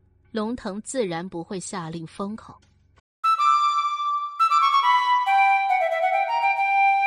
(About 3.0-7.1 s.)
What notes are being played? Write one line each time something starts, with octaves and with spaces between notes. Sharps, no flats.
E6
D6
E6
D6
C#6
C#6
B5
G5
F#5
E5
E5
F#5
G5
A#5
G5
G5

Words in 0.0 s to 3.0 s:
龙腾自然不会下令封口。